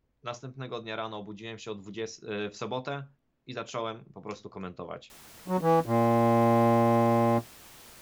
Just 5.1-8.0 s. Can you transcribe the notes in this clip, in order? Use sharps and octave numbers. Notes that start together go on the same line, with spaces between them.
F#3
E3
A#2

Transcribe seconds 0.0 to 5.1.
Następnego dnia rano obudziłem się o 20, e, w sobotę i zacząłem po prostu komentować.